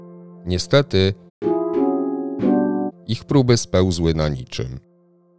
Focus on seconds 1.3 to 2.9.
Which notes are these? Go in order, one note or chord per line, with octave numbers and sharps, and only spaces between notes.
F3 E4 F4 G#4
C4 C#4 F#4 G#4
B2 G3 B3 D4 F#4 C5